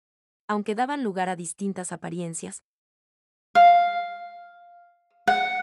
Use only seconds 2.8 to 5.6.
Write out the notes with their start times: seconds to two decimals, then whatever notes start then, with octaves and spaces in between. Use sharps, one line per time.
3.55 F5
5.27 F#5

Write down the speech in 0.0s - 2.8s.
Aunque daban lugar a distintas apariencias,